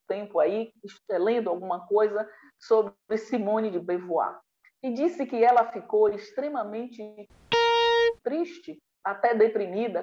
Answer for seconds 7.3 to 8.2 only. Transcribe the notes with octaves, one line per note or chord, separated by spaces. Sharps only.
A#4